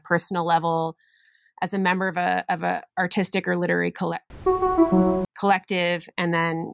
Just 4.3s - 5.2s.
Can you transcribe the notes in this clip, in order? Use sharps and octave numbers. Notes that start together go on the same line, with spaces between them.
F#4
F#4
E4
F#3